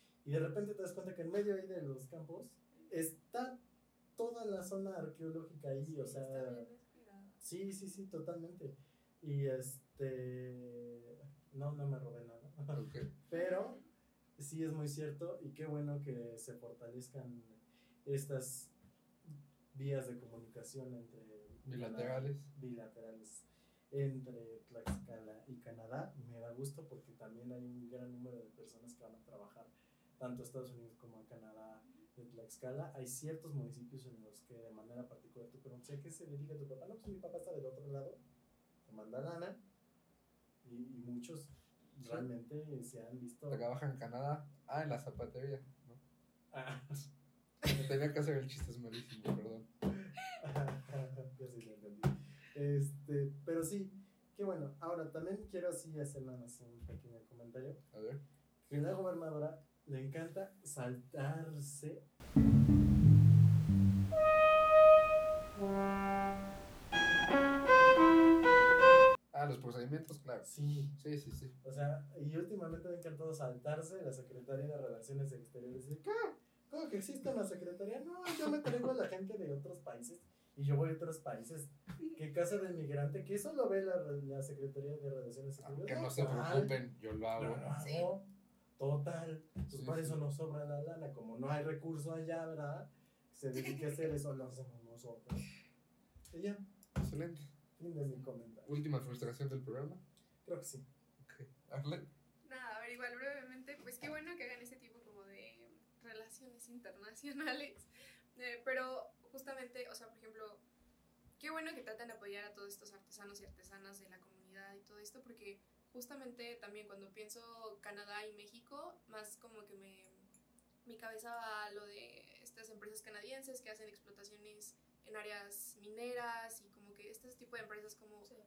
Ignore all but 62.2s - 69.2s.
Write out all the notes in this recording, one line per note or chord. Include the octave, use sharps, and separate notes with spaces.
D#1 C2 A3 C#4
G2 C#3 A3
F1 C2 G#3 D4
A2 D#3
G2
D#5
G3
G#5
C#4
C5
E4
B4
C5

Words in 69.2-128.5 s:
Ah, los procedimientos, claro. Sí. Sí, sí, sí. O sea, y últimamente le ha encantado saltarse la Secretaría de Relaciones Exteriores. Y, ¿Qué? ¿Cómo que existe una secretaría? No, yo me traigo a la gente de otros países y yo voy a otros países. ¿Qué casa de migrante? Que eso lo ve la, la Secretaría de Relaciones Exteriores. Que no se preocupen, yo lo Lo hago. hago. Sí. Total. Pues Sí, para sí. eso nos sobra la lana. Como no hay recurso allá, ¿verdad? Se dedique a hacer eso, lo hacemos nosotros. Y ya, Excelente. fin de mi comentario. Última frustración del programa. Creo que sí. Ok. Arlen. Nada, a ver, igual brevemente, pues qué bueno que hagan este tipo como de relaciones internacionales. Eh, pero justamente, o sea, por ejemplo, qué bueno que traten de apoyar a todos estos artesanos y artesanas de la comunidad y todo esto, porque justamente también cuando pienso Canadá y México, más como que me mi cabeza va a lo de estas empresas canadienses que hacen explotaciones en áreas mineras y como que este tipo de empresas como Sí.